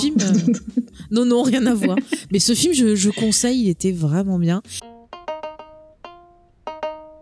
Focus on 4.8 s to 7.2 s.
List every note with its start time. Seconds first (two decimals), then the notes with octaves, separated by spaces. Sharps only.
4.81 A#3
5.13 F4
5.28 D#4
5.43 D#4
5.59 D#4
6.04 F4
6.67 D#4
6.83 D#4